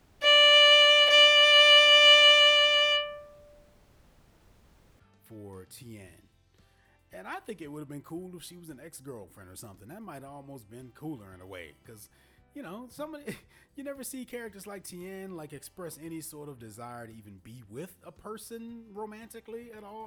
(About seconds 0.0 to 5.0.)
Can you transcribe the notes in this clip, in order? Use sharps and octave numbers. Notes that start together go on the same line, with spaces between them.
D5
D5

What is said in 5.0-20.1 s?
for Tien. And I think it would have been cool if she was an ex girlfriend or something. That might have almost been cooler in a way, because you know, somebody you never see characters like Tien like express any sort of desire to even be with a person romantically at all.